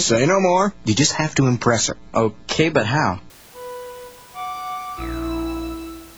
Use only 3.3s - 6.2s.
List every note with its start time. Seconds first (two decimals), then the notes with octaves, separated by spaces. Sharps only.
3.54 B4
4.33 F#5 D6
4.99 A#1 E4 E6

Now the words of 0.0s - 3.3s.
Say no more. You just have to impress her. Okay, but how?